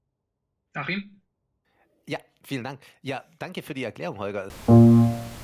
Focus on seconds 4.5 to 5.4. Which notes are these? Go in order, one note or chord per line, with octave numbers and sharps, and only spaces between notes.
A#2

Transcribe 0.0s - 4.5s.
Achim? Vielen Dank. Ja, danke für die Erklärung, Holger.